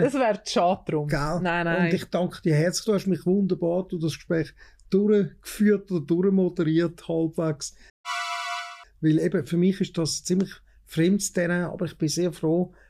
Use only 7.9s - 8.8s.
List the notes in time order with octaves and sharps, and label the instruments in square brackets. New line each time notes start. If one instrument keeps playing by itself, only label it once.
[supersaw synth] F5 B5 C#6 D6 E6 F#6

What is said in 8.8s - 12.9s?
Weil eben für mich ist das ziemlich fremdes Terrain, aber ich bin sehr froh,